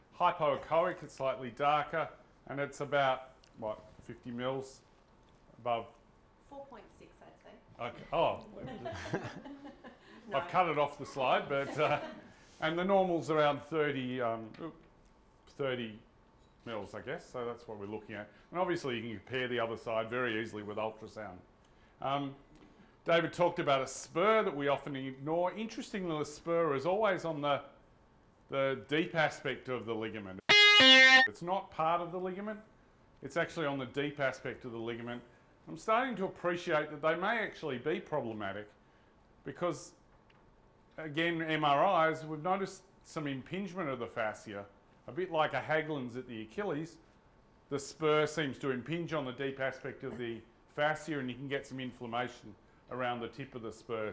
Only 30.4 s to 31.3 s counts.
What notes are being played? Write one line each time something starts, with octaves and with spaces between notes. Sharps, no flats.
G#4
C4